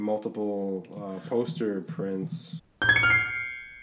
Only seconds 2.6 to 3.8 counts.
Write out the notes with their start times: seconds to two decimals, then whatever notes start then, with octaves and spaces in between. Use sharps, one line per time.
2.82 G6
2.89 G#6
2.96 C#7
3.03 F6
3.10 C7